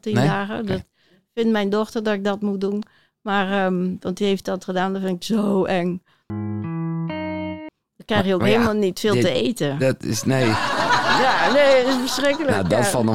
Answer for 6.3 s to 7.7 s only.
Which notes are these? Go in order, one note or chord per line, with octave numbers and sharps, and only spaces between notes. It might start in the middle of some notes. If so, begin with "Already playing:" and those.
Already playing: G#2 E4
E3
F#2 D#4